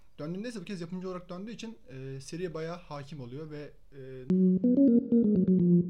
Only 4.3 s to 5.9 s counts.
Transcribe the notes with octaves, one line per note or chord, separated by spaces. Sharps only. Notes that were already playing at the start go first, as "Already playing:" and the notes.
Already playing: F#3
B3
C#4
A#3
A#3
G#3
F#3
F#3
F3